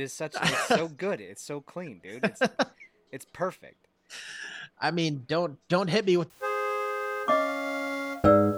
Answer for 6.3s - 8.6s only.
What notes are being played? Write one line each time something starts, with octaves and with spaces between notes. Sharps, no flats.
G#4 C5
C#4 D#5 F5 D6
G#2 B4 D5 E6